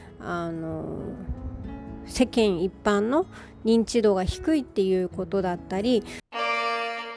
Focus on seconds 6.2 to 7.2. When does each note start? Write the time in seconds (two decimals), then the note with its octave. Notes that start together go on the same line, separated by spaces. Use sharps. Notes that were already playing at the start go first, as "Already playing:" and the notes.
6.32 A#3 D5